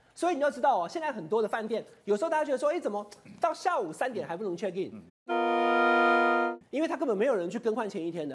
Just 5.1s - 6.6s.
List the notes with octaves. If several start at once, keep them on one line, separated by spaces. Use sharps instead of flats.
B3 F4 A#4 D#5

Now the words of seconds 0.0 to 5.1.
所以你要知道哦，现在很多的饭店，有时候大家觉得说，哎，怎么 到下午三点还不能 check in？